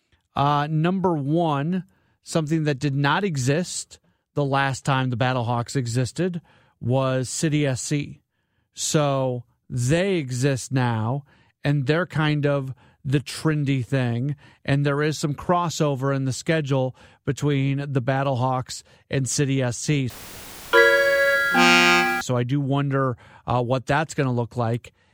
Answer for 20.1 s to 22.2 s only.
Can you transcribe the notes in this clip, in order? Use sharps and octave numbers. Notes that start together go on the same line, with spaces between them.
F4 A#4 C#5 B5 F6 G#6 B6
F3 B3 G5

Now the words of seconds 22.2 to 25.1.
So I do wonder uh, what that's going to look like.